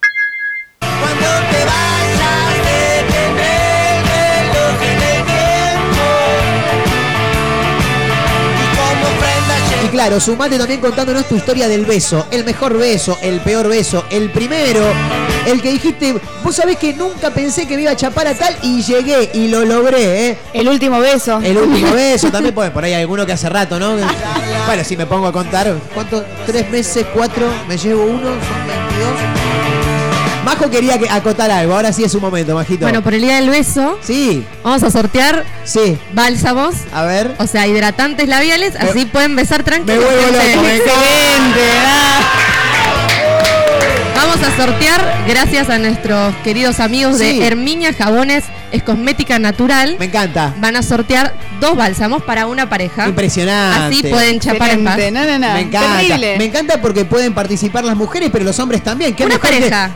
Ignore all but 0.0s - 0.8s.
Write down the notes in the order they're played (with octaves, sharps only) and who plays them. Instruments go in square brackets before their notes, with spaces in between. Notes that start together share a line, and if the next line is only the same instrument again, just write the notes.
[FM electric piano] G#6 C7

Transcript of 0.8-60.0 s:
Cuando te vayas, claro, sumate también contándonos tu historia del beso, el mejor beso, el peor beso, el primero, el que dijiste, vos sabés que nunca pensé que me iba a chapar a tal y llegué y lo logré, ¿eh? El último beso. El último beso también, pues por ahí hay alguno que hace rato, ¿no? Bueno, si me pongo a contar, ¿cuánto? ¿Tres meses? ¿Cuatro? ¿Me llevo uno? ¿Son 22? Majo quería que acotar algo, ahora sí es su momento, Majito. Bueno, por el día del beso, Sí, vamos a sortear sí. bálsamos, A ver. o sea, hidratantes labiales, así pueden besar Me tranquilos. vuelvo gente. loco, me Excelente. Vamos a sortear, gracias a nuestros queridos amigos Sí. de Herminia Jabones, es cosmética natural. Me encanta. Van a sortear dos bálsamos para una pareja. Impresionante. Así pueden chapar en paz. No, no, no. Me encanta. Terrible. Me encanta porque pueden participar las mujeres, pero los hombres también. ¿Qué Una pareja.